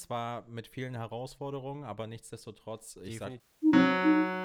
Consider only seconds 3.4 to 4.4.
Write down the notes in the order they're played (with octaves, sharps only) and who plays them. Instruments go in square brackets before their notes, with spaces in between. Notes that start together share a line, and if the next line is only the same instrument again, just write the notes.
[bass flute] D#4
[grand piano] F#3 [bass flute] C4
[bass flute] D#4